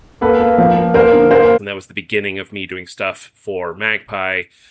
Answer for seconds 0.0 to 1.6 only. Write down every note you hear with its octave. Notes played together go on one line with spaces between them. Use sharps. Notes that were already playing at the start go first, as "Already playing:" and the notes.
A#3 A4 B4
A#3
F3
A#3
A#3 A#4 C5
D3
A#3 A#4 C5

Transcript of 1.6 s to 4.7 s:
and that was the beginning of me doing stuff for Magpie.